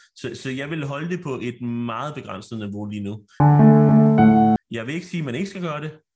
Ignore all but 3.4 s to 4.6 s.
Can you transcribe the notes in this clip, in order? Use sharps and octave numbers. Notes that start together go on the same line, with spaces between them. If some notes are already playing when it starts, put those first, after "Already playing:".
Already playing: D3 G#5
A3
A3
A2 F#5